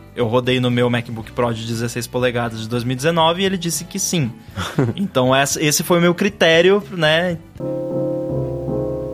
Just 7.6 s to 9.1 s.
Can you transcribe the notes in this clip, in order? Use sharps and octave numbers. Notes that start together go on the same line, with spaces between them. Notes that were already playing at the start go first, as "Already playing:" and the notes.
Already playing: C#3 F3 C4 D#4
C#3 F3 C4 D#4
C#2 C3 D#3 G#3 C4
C#2 C3 D#3 G#3 C4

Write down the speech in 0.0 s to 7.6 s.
Eu rodei no meu MacBook Pro de 16 polegadas de 2019 e ele disse que sim. então esse foi o meu critério, né?